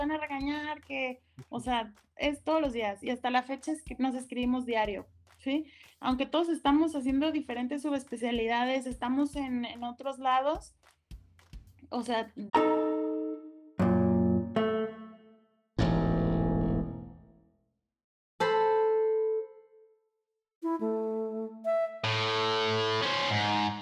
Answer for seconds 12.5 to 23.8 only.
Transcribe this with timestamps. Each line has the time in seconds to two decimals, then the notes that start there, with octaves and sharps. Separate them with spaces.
12.55 D#4 A4 A#5
13.79 F#2 A#2
14.56 A3
15.79 E1 A1 G#2
18.40 A4 C5 B5
20.63 E4
20.81 A3
21.65 E5
22.04 A2
23.02 C#4 C5
23.31 G#2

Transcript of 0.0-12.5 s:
van a regañar, que, o sea, es todos los días y hasta la fecha es que nos escribimos diario, ¿sí? Aunque todos estamos haciendo diferentes subespecialidades, estamos en, en otros lados, o sea,